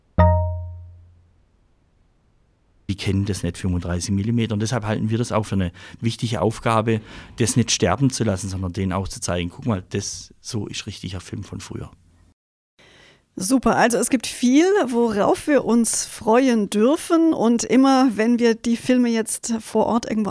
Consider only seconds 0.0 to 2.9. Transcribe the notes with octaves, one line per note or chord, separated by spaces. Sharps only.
F2 D#5 A#5